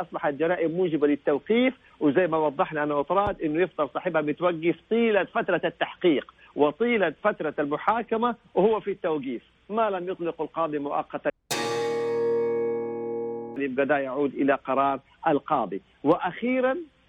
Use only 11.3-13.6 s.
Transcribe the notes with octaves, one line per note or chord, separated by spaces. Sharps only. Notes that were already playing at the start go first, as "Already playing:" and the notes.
A#2 D#3 C#4